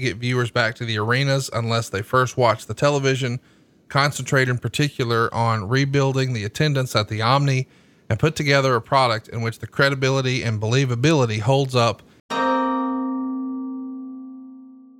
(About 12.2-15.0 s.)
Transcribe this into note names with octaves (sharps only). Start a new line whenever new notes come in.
A#3 C4 D#5 A#5